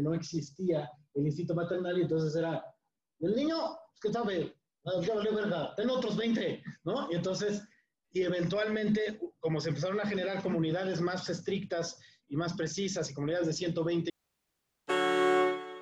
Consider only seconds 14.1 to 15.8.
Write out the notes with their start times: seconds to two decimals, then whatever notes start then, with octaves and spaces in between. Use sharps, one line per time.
14.89 D3 F#3 F#4 C#5